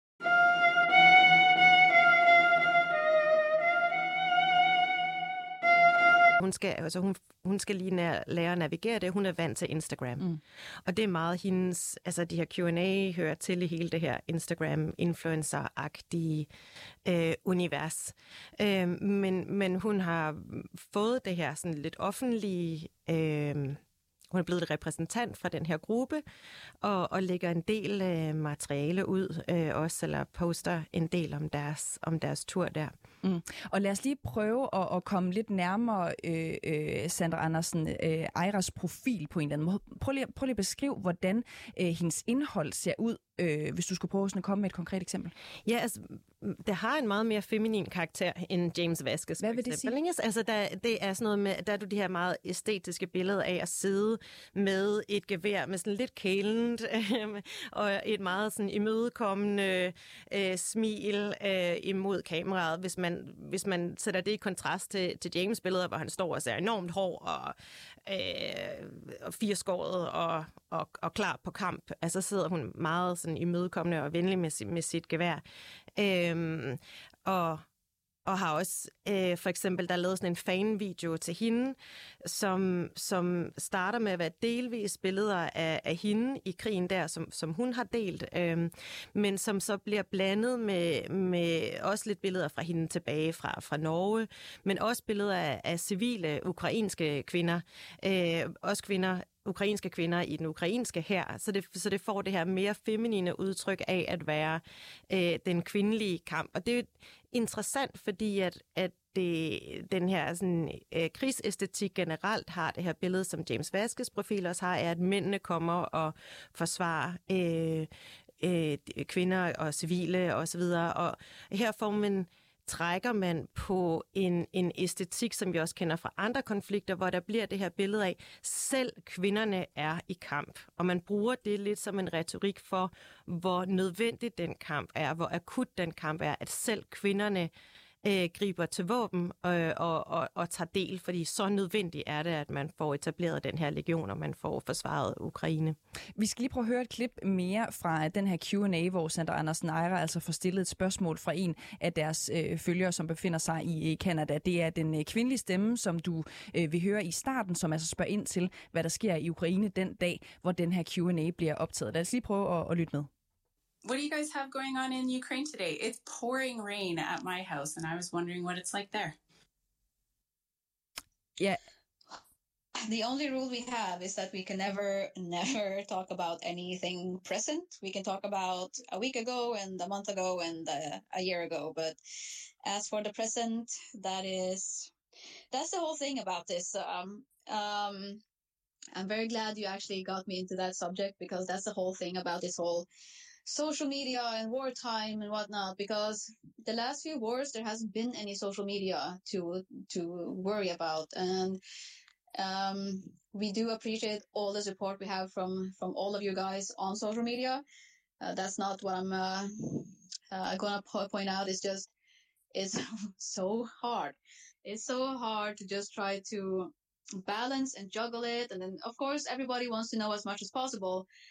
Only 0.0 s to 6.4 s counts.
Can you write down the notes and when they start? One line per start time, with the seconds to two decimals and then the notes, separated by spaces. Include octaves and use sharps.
0.22 F5
0.90 F#5
1.58 F#5
1.92 F5
2.25 F5
2.60 F5
2.93 D#5
3.61 F5
3.95 F#5
5.64 F5
5.98 F5